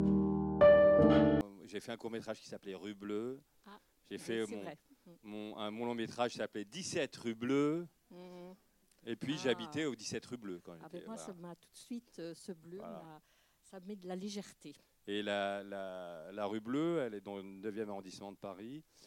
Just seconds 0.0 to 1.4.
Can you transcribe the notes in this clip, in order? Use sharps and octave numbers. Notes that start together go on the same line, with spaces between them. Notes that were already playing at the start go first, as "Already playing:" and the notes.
Already playing: D#2 D#3 G3
D5
D#2 D3 A3